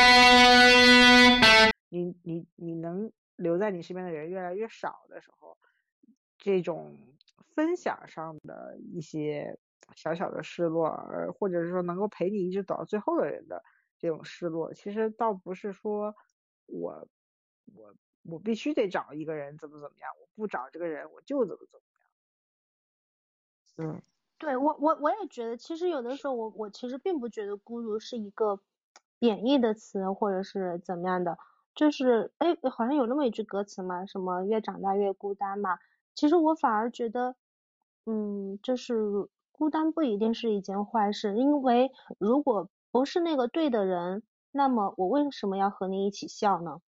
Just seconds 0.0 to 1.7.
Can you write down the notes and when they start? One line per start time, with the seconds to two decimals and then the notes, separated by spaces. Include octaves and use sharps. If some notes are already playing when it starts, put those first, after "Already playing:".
Already playing: B3
1.43 A3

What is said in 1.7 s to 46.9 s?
你你你能。留在你身边的人越来越少的时候，这种分享上的一些小小的失落，而或者是说能够陪你一直走到最后的人的这种失落，其实倒不是说我我我必须得找一个人怎么怎么样，我不找这个人我就怎么怎么样。嗯，对我我我也觉得，其实有的时候我我其实并不觉得孤独是一个贬义的词，或者是怎么样的。就是哎，好像有那么一句歌词嘛，什么越长大越孤单嘛。其实我反而觉得，嗯，就是孤单不一定是一件坏事，因为如果不是那个对的人，那么我为什么要和你一起笑呢？